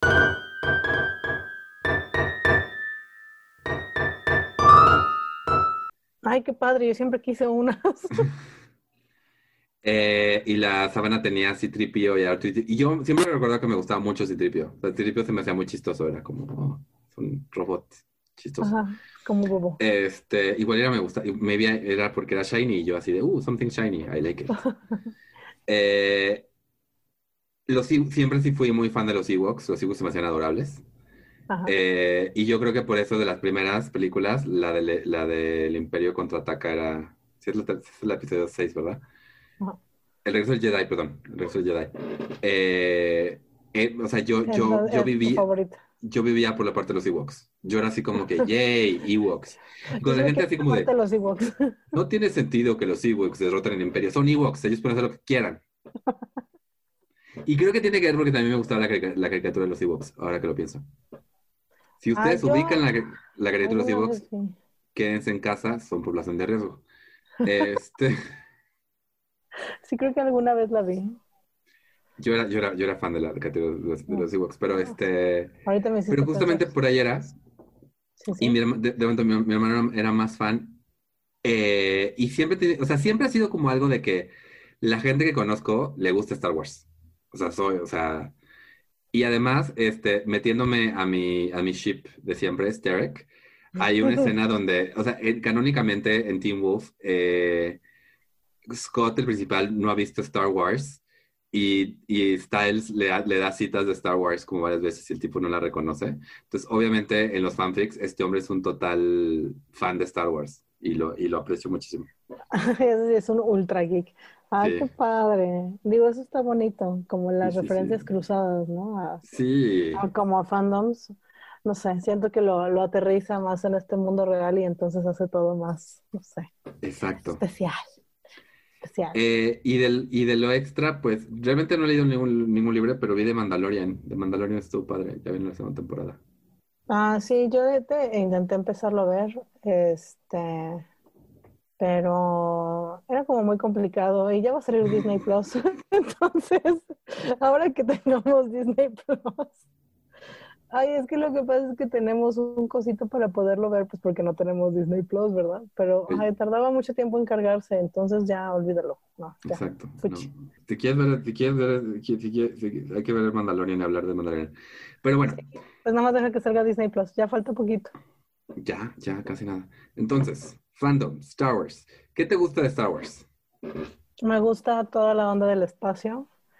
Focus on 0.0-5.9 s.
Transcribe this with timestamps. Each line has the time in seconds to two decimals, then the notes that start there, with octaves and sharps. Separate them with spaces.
0.03 F#6
0.10 G6
0.17 F#6
0.63 G6
0.84 G#6
0.93 G6
1.24 G#6
1.85 A6
2.14 A#6
2.45 A6
3.66 A#6
3.96 A6
4.27 A6
4.59 D6
4.69 D#6
4.77 E6
4.87 F6
5.47 E6